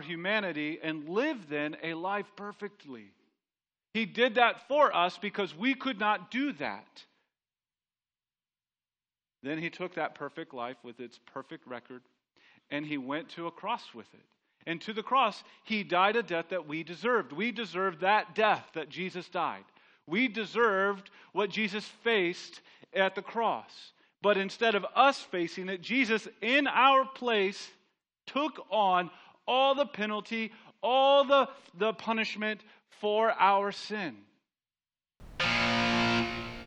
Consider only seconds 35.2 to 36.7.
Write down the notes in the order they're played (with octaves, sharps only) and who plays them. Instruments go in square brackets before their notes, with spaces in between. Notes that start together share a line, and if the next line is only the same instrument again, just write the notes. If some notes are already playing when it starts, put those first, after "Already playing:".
[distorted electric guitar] A#2 F3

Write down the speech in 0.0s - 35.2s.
humanity and lived then a life perfectly. He did that for us because we could not do that. Then he took that perfect life with its perfect record and he went to a cross with it. And to the cross, he died a death that we deserved. We deserved that death that Jesus died. We deserved what Jesus faced at the cross. But instead of us facing it, Jesus, in our place, took on all the penalty, all the, the punishment for our sin.